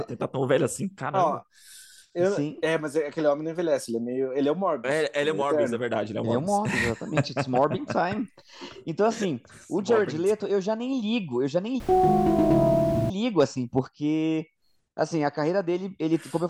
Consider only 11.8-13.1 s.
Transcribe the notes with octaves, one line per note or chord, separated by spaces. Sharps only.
F#4
D#3 G#3 F4
E4
D#4
C#3 F3 A3 E4
A#2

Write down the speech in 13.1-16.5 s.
ligo, assim, porque, assim, a carreira dele, ele, como eu